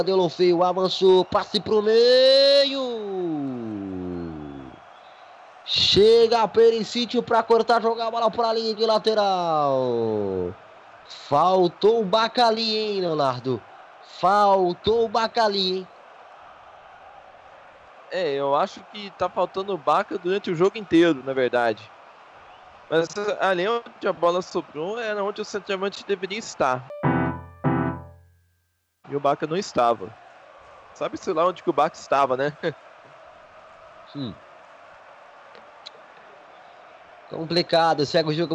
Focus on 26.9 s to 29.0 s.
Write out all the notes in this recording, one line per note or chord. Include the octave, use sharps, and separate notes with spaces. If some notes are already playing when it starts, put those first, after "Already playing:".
Already playing: D5
F2 C3 E3 B3
F2 C3 E3 B3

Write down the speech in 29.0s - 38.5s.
E o Baca não estava. Sabe-se lá onde que o Baca estava, né? Hum. Complicado, segue o jogo